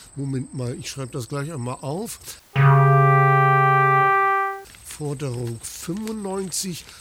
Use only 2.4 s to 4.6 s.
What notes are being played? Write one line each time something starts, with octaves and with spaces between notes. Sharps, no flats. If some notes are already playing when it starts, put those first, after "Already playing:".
C#3 G4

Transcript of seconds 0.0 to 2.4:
Moment mal, ich schreibe das gleich einmal auf.